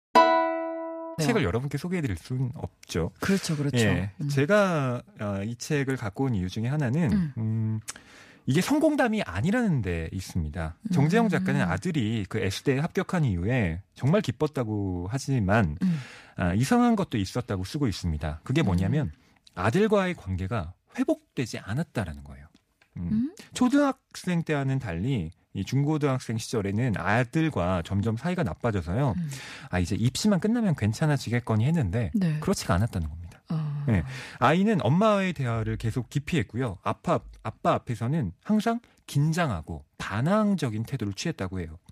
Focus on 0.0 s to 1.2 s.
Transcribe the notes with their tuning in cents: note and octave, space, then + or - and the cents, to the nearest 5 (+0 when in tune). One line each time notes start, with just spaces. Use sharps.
E4 -10 F#5 +0 B5 +0